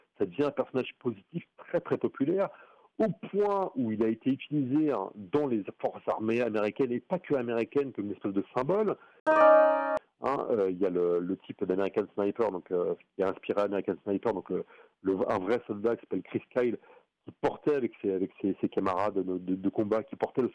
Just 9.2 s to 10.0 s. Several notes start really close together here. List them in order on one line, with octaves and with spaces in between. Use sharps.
D#4 D#5 D5 C#4